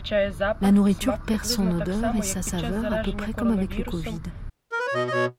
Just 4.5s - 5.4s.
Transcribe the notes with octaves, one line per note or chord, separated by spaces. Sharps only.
A#4
B4
C#5
B2 D#5
D#5
B2 C#5